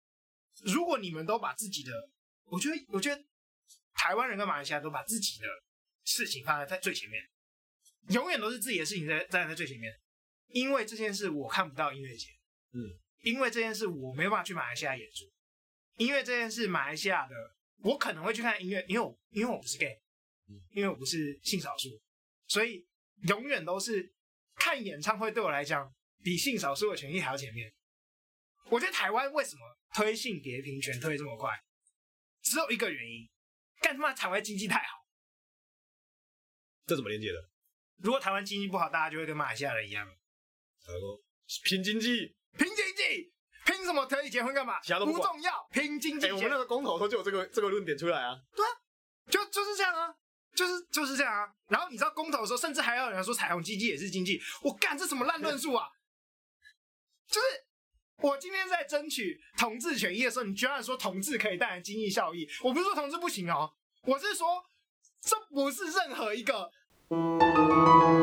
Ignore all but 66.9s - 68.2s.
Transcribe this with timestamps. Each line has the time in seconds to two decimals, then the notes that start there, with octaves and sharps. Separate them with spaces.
67.11 E3
67.40 E3 A5
67.55 D#3 D#6
67.70 E3 C#6
67.86 E3 B5
68.01 E3 G#5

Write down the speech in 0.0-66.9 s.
如果你们都把自己的，我觉得，我觉得。台湾人跟马来西亚都把自己的事情放在在最前面，永远都是自己的事情在站在最前面。因为这件事我看不到音乐节，嗯，因为这件事我没办法去马来西亚演出，因为这件事马来西亚的 我可能会去看音乐，因为我因为我不是 gay，因为我不是性少数，所以永远都是看演唱会对我来讲比性少数的权益还要前面。我觉得台湾为什么推性别平权推这么快，只有一个原因。干他妈！台湾经济太好，这怎么连接的？如果台湾经济不好，大家就会跟马来西亚人一样，拼经济，拼经济，拼什么？可以结婚干嘛？其他都不，不重要，拼经济。我们那个公投时候就有这个这个论点出来啊。对啊，就就是这样啊，就是就是这样啊。然后你知道公投的时候，甚至还有人说彩虹经济也是经济。我干，这什么烂论述啊？就是。我今天在争取同志权益的时候，你居然说同志可以带来经济效益？我不是说同志不行哦，我是说这不是任何一个